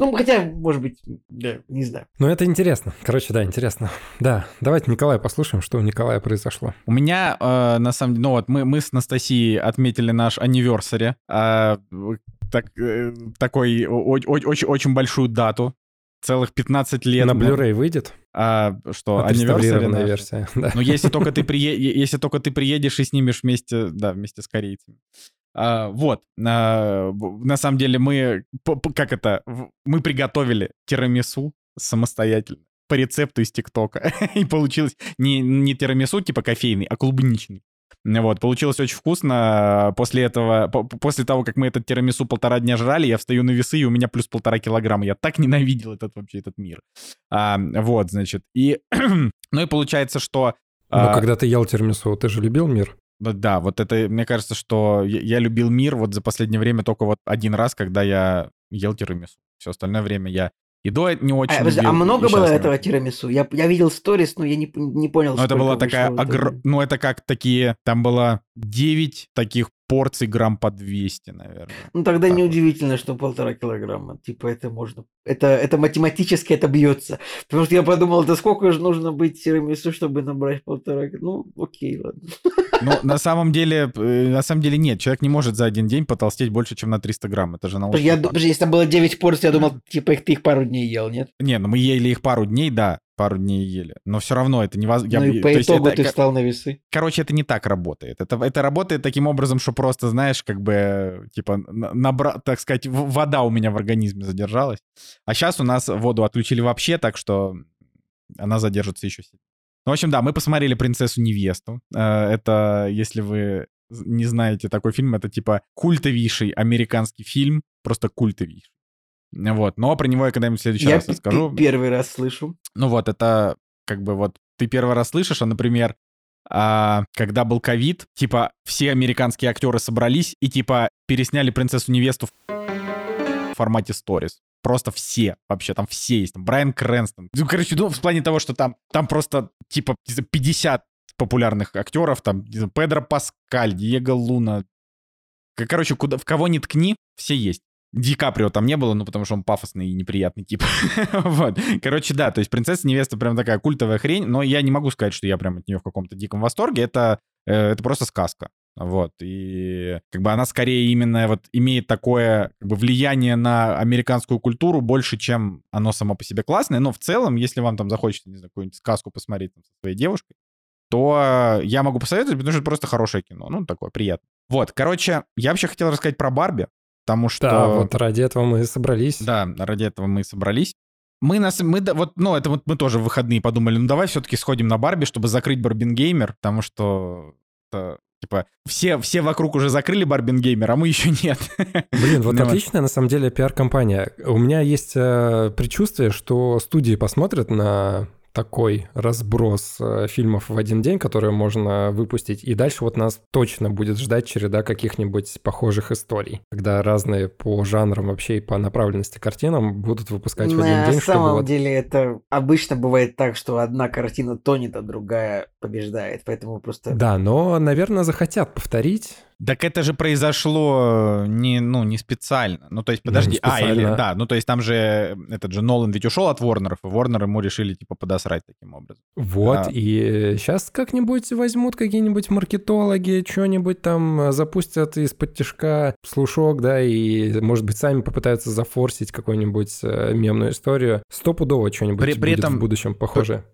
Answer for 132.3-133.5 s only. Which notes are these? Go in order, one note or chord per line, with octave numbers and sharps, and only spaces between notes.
G#3
G3
G#3
A3
D4
C#4